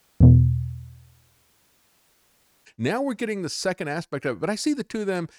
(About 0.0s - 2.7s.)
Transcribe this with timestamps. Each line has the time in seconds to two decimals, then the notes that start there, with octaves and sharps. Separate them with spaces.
0.20 E2 B2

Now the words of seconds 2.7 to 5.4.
Now we're getting the second aspect of it, but I see the two of them